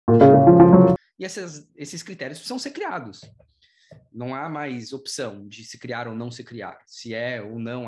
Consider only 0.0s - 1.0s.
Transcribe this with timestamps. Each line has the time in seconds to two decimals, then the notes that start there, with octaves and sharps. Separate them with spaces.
0.08 A#2
0.21 C#3
0.34 C#3
0.47 F3
0.60 F3
0.73 F#3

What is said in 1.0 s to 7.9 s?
e esses, esses critérios precisam ser criados não há mais opção de se criar ou não se criar, se é ou não